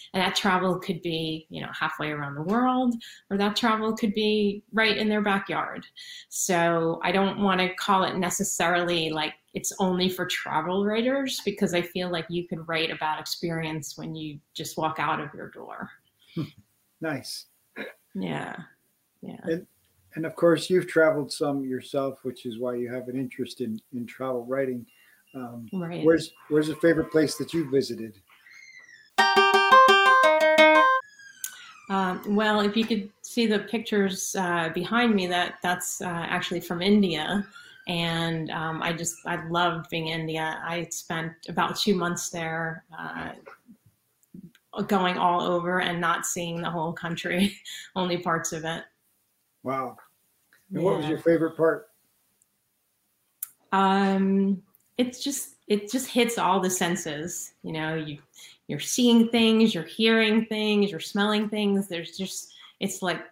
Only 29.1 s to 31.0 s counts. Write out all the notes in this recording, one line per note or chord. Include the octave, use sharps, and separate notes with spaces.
G4 A#5
G4
G4
C5
G4
C5
D#4
D#4
D#4
C5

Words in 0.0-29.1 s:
And that travel could be, you know, halfway around the world, or that travel could be right in their backyard. So I don't want to call it necessarily like it's only for travel writers because I feel like you can write about experience when you just walk out of your door. nice. Yeah. Yeah. And, and of course, you've traveled some yourself, which is why you have an interest in, in travel writing. Um, right. Where's Where's a favorite place that you visited?